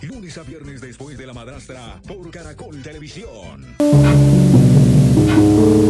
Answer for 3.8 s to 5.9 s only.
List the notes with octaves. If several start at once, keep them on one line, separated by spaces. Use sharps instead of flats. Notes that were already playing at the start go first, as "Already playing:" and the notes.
Already playing: D4
C#2
C#2
F#3
B2
C#2
C#2
G#2
G#2
A3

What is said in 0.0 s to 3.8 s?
Lunes a viernes después de la madrastra por Caracol Televisión.